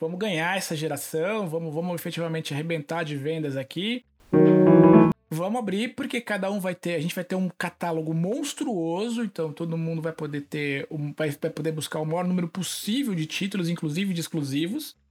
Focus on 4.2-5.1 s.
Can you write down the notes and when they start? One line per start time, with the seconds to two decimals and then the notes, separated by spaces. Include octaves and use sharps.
4.33 D#3 F#3
4.67 E3
4.83 E3
4.93 A3